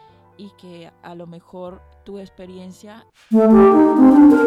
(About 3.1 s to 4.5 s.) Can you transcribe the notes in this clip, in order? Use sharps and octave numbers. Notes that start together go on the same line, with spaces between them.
A3
G4
D#4
C4
D4
A#4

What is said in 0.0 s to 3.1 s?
y que a lo mejor tu experiencia